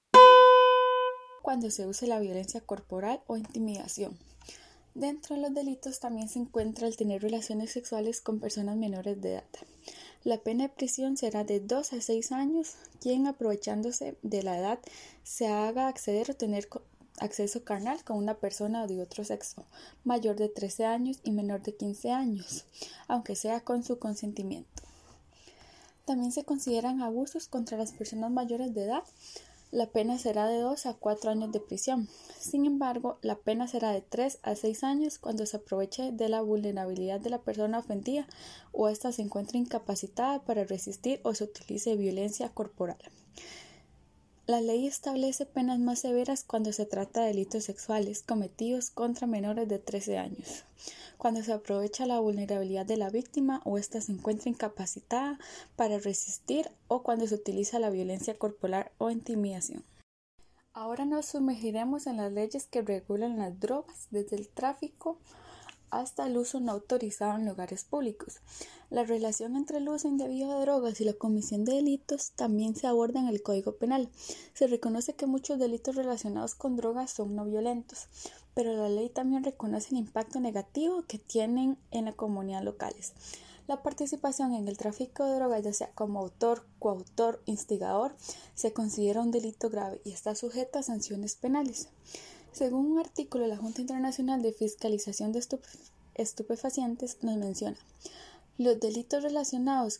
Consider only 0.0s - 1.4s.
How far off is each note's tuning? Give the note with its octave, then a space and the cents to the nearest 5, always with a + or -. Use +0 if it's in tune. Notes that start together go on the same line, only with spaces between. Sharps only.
B4 +35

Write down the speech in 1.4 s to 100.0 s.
cuando se use la violencia corporal o intimidación. Dentro de los delitos también se encuentra el tener relaciones sexuales con personas menores de edad. La pena de prisión será de 2 a 6 años, quien aprovechándose de la edad se haga acceder o tener acceso carnal con una persona de otro sexo, mayor de 13 años y menor de 15 años, aunque sea con su consentimiento. También se consideran abusos contra las personas mayores de edad, la pena será de 2 a 4 años de prisión. Sin embargo, la pena será de 3 a 6 años cuando se aproveche de la vulnerabilidad de la persona ofendida o ésta se encuentre incapacitada para resistir o se utilice violencia corporal. La ley establece penas más severas cuando se trata de delitos sexuales cometidos contra menores de 13 años, cuando se aprovecha la vulnerabilidad de la víctima o ésta se encuentra incapacitada para resistir o cuando se utiliza la violencia corporal o intimidación. Ahora nos sumergiremos en las leyes que regulan las drogas, desde el tráfico hasta el uso no autorizado en lugares públicos. La relación entre el uso indebido de drogas y la comisión de delitos también se aborda en el Código Penal. Se reconoce que muchos delitos relacionados con drogas son no violentos, pero la ley también reconoce el impacto negativo que tienen en la comunidad locales. La participación en el tráfico de drogas, ya sea como autor, coautor, instigador, se considera un delito grave y está sujeto a sanciones penales. Según un artículo de la Junta Internacional de Fiscalización de Estupefacientes, nos menciona los delitos relacionados